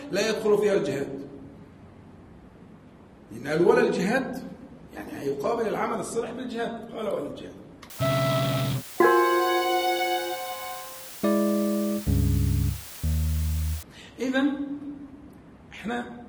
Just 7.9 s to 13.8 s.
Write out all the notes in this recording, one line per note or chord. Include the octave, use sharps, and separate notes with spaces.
B1 C#3 E5
F4 F#4 A#4 C5 F#5 G#5 B5
G#3 E4 D5
C#2 G2 C#3
D#2